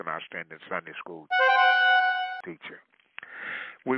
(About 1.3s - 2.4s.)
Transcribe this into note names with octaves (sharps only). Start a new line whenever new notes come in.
F#5
C5
G5
F#5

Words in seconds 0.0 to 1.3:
an outstanding Sunday school